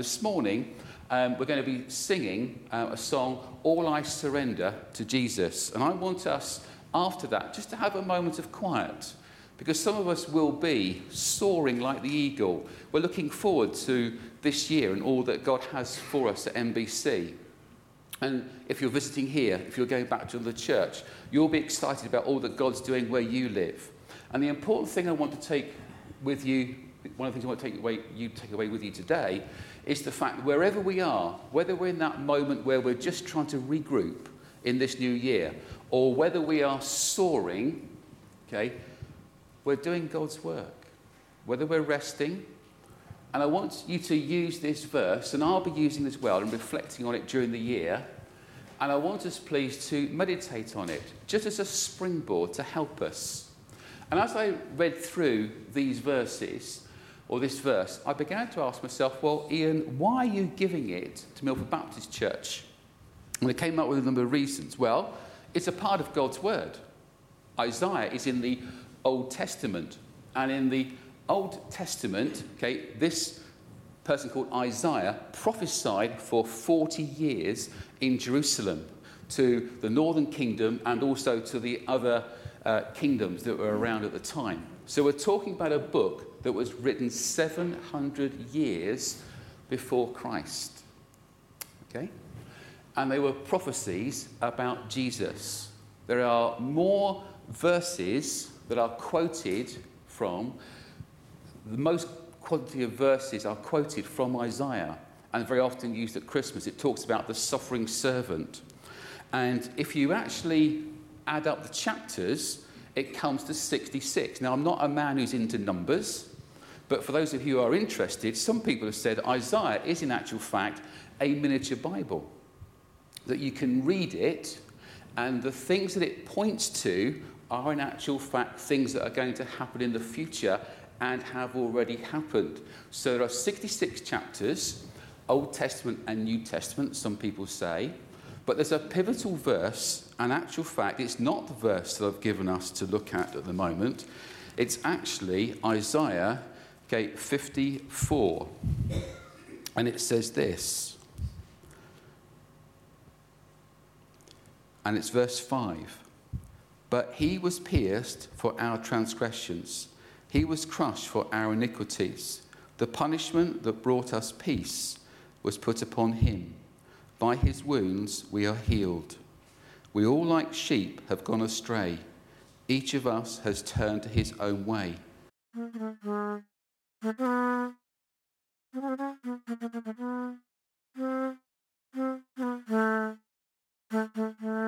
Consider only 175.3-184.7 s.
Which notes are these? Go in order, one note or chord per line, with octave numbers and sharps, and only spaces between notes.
A#3
A#3
A3
G#3
A3
C4
B3
C4
C#4
C4
C#4
B3
A#3
A#3
A#3
A3
B3
C4
C4
C4
B3
A3
A3
A3
A3